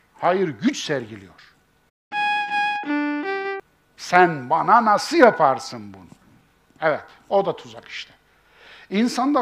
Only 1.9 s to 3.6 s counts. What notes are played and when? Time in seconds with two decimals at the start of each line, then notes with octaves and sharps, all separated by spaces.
2.14 G#5
2.52 G#5
2.86 D4
3.26 G4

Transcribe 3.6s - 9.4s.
Sen bana nasıl yaparsın bunu? Evet, o da tuzak işte. İnsanda